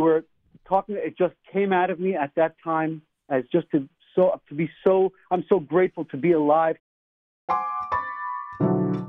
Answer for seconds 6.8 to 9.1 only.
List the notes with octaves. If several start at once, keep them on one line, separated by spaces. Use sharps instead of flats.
F#5 G#5 C6 D6
B5 C#6 A6
B2 D3 F3 F#3 E4